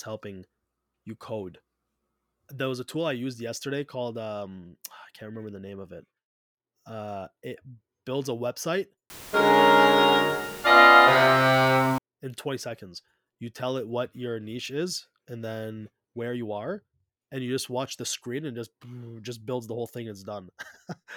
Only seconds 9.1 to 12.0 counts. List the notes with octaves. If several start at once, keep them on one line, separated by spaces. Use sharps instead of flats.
D3 F#3 G#3 C#4 A#4
B3 C#4 F4 D5 D#5 F5
C3